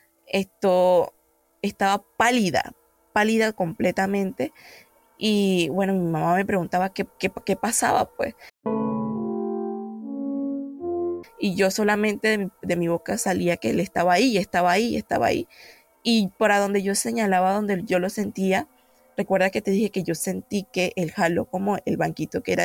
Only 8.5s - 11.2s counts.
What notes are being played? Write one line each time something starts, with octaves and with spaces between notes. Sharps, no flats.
G#1 C#3 A3 C#4 B4
F4 G4
A#3 C#4
F2 F4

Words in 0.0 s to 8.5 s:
esto estaba pálida, pálida completamente y bueno, mi mamá me preguntaba qué, qué, pasaba, pues.